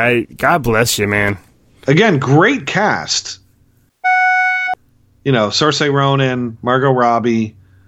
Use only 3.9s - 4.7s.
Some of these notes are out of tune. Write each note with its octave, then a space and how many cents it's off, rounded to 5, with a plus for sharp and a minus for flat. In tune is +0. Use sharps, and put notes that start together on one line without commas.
F#5 +0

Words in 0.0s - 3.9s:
I, God bless you, man. again, great cast.